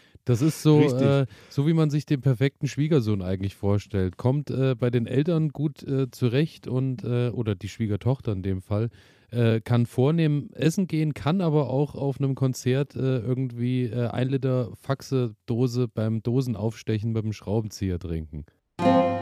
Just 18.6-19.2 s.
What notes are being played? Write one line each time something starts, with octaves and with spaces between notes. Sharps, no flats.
F3 C4 F4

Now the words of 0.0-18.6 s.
Das ist so, äh, so wie man sich den perfekten Schwiegersohn eigentlich vorstellt. Kommt äh, bei den Eltern gut äh, zurecht und, äh, oder die Schwiegertochter in dem Fall, äh, kann vornehm essen gehen, kann aber auch auf einem Konzert äh, irgendwie äh, ein Liter Faxe-Dose beim Dosenaufstechen mit dem Schraubenzieher trinken.